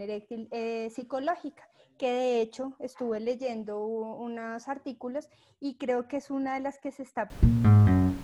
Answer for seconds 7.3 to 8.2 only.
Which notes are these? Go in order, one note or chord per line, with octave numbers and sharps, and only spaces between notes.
A#2
G#2
F#2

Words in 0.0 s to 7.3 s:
eréctil eh, psicológica, que de hecho estuve leyendo unos artículos y creo que es una de las que se está